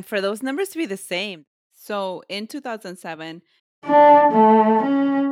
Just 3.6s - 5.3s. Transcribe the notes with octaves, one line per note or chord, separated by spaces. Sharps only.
D4
A3
C#4